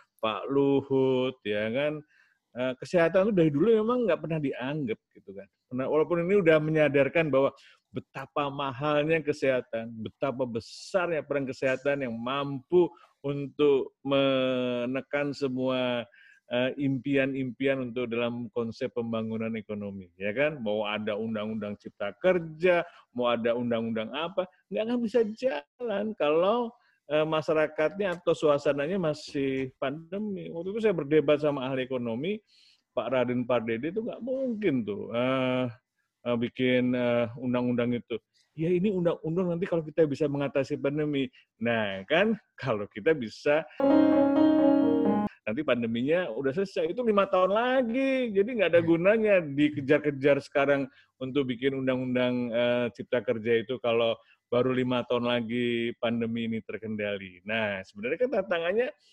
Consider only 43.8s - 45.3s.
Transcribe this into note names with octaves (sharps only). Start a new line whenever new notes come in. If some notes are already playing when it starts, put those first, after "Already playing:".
Already playing: C4 C#4
D#4
C#4
D#4
C#4
A#3
G#3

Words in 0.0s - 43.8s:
Pak Luhut, ya kan. Eh, kesehatan itu dari dulu memang nggak pernah dianggap gitu kan. Nah, walaupun ini udah menyadarkan bahwa betapa mahalnya kesehatan, betapa besarnya peran kesehatan yang mampu untuk menekan semua eh, impian-impian untuk dalam konsep pembangunan ekonomi, ya kan? Mau ada undang-undang cipta kerja, mau ada undang-undang apa, nggak akan bisa jalan kalau eh, masyarakatnya atau suasananya masih pandemi. Waktu itu saya berdebat sama ahli ekonomi, Pak Raden Pardede itu nggak mungkin tuh uh, uh, bikin undang-undang uh, itu ya ini undang-undang nanti kalau kita bisa mengatasi pandemi. Nah, kan kalau kita bisa